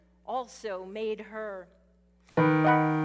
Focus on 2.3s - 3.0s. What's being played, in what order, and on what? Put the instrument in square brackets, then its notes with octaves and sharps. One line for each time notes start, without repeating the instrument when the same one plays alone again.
[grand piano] D#3 [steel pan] B4
[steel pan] D#5 F#5 B5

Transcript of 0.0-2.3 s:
also made her.